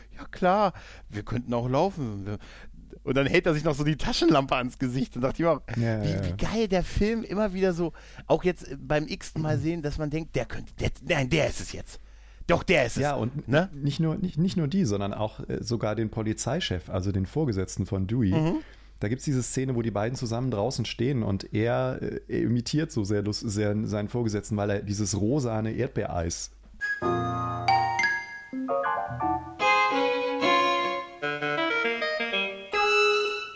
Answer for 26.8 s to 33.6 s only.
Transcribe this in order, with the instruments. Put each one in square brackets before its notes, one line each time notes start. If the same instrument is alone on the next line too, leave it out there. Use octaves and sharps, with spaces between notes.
[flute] G#6
[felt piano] F2 A#2 [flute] D#6
[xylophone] G5 [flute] A#5
[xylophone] G#6 C7
[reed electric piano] C4
A#4 C#5 F5 D#6
G#5 A5 C6 D6 F#6 G#6
D5 F5 G5
E2 B2
E2 D#4 E4 F#5 A5 D6
[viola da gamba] G#4 C5
C#4 B4
F4 C#5
[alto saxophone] D3
D3
E4
A#4
A#3
D#5
A#3
G3
[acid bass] G#4 [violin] E6 F#6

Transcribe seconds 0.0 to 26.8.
Ja klar, wir könnten auch laufen. Und dann hält er sich noch so die Taschenlampe ans Gesicht und sagt immer, ja, wie, wie, geil der Film immer wieder so, auch jetzt beim x Mal sehen, dass man denkt, der könnte, der, nein, der ist es jetzt. Doch, der ist es. Ja, und ne? nicht, nur, nicht, nicht nur die, sondern auch äh, sogar den Polizeichef, also den Vorgesetzten von Dewey. Mhm da gibt es diese Szene, wo die beiden zusammen draußen stehen und er, äh, er imitiert so sehr, sehr, seinen Vorgesetzten, weil er dieses rosane Erdbeereis